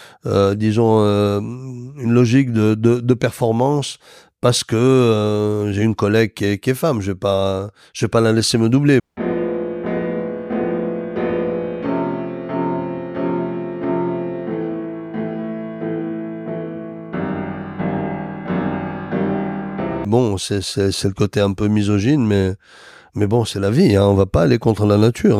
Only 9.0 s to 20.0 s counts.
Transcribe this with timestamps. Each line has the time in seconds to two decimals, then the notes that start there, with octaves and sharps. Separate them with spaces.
9.17 A#1 A2 F3 G#3 B3
9.83 A#1 A2 F3 G#3 B3
10.50 A#1 A2 F3 G#3 B3
11.16 A#1 A2 F3 G#3 B3
11.82 C3 F3 A3 C#4
12.49 C3 F3 A3 C#4
13.15 C3 F3 A3 C#4
13.81 C3 F3 A3 C#4
14.47 A2 E3 A3
15.14 A2 E3 A3
15.80 A2 E3 A3
16.46 A2 E3 A3
17.13 G#1 F#2 D#3 G3
17.79 G#1 F#2 D#3 G3
18.46 G#1 F#2 D#3 G3
19.11 G#1 F#2 D#3 G3
19.78 C#2 C3 E3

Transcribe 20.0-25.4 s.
Bon, c'est, c'est, c'est le côté un peu misogyne, mais mais bon, c'est la vie, hein, on va pas aller contre la nature.